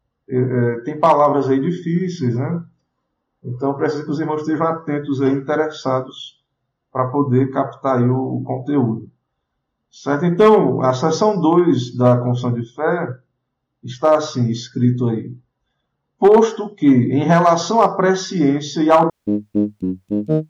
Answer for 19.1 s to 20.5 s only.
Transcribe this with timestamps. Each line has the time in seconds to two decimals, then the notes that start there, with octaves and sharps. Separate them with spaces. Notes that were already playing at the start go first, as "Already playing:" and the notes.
19.27 G#2
19.55 G#2
19.82 F#2
20.11 G#2
20.29 D#3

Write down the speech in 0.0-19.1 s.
é, é, tem palavras aí difíceis, né? Então, preciso que os irmãos estejam atentos aí, interessados, para poder captar aí o, o, conteúdo. Certo? Então, a sessão 2 da Confissão de Fé está assim, escrito aí. Posto que, em relação à presciência e ao